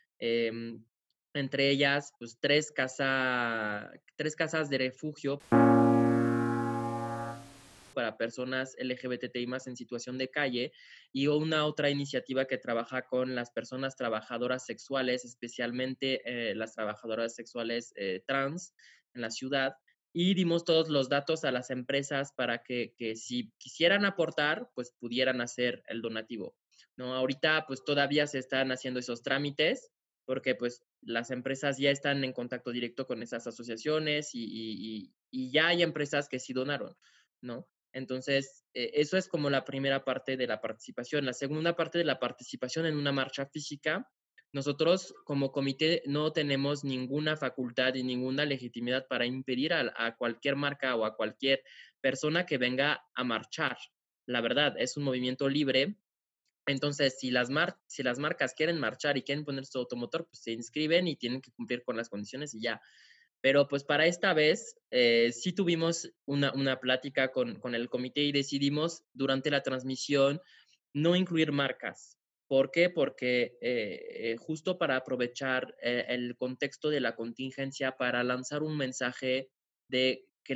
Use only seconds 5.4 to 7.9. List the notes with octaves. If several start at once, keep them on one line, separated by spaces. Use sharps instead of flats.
A#2 C#4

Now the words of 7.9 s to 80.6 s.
para personas LGBTI más en situación de calle y una otra iniciativa que trabaja con las personas trabajadoras sexuales, especialmente eh, las trabajadoras sexuales eh, trans en la ciudad. Y dimos todos los datos a las empresas para que, que si quisieran aportar, pues pudieran hacer el donativo. ¿no? Ahorita pues todavía se están haciendo esos trámites, porque pues las empresas ya están en contacto directo con esas asociaciones y, ya hay empresas que sí donaron, ¿no? Entonces, eh, eso es como la primera parte de la participación. La segunda parte de la participación en una marcha física, nosotros como comité no tenemos ninguna facultad y ninguna legitimidad para impedir a, cualquier marca o a cualquier persona que venga a marchar. La verdad, es un movimiento libre. Entonces, si las, si las marcas quieren marchar y quieren poner su automotor, pues se inscriben y tienen que cumplir con las condiciones y ya. Pero pues para esta vez eh, sí tuvimos una, una plática con, con, el comité y decidimos durante la transmisión no incluir marcas. ¿Por qué? Porque eh, eh, justo para aprovechar eh, el contexto de la contingencia para lanzar un mensaje de que